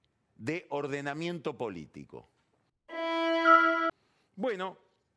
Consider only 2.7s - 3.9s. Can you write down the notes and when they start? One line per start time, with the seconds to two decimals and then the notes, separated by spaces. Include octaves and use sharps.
2.92 E4
3.45 E6 F6